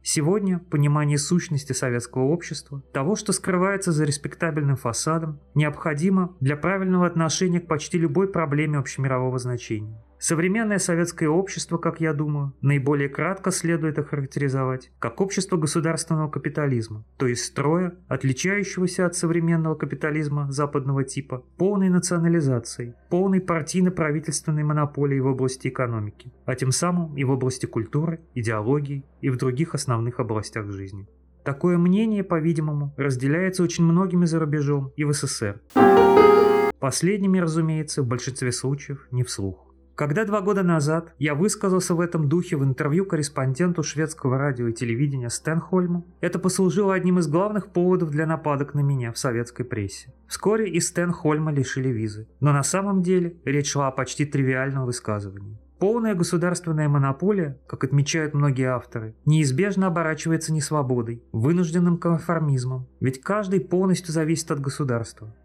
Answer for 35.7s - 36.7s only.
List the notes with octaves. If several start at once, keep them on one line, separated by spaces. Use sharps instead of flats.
A#2 G3 C4 G4
A#4
G#4
A#4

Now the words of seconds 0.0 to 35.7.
Сегодня понимание сущности советского общества, того, что скрывается за респектабельным фасадом, необходимо для правильного отношения к почти любой проблеме общемирового значения. Современное советское общество, как я думаю, наиболее кратко следует охарактеризовать как общество государственного капитализма, то есть строя, отличающегося от современного капитализма западного типа, полной национализацией, полной партийно-правительственной монополией в области экономики, а тем самым и в области культуры, идеологии и в других основных областях жизни. Такое мнение, по-видимому, разделяется очень многими за рубежом и в СССР.